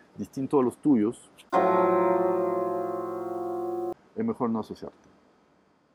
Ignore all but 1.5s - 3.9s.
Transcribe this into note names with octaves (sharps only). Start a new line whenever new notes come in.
A2 F3 F#3 F4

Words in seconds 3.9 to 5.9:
es mejor no asociarte.